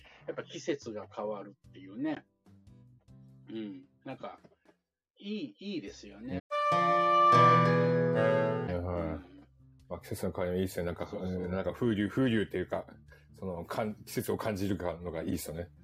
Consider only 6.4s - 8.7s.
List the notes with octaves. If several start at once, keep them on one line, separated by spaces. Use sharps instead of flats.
D5
F3
B2 E3
G#4
A2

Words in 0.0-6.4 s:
やっぱ季節が変わるっていうね。うん。なんか、いい、いいですよね。